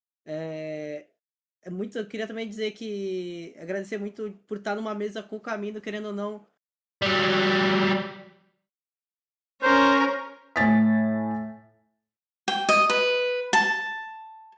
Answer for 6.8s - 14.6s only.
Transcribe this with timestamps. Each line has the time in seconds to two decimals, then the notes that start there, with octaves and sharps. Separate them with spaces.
7.02 F#3 G3
9.63 C#4 A#4 C5
10.56 A2 G#5 A6 B6
12.48 G5
12.69 D#5
12.90 B4
13.53 A5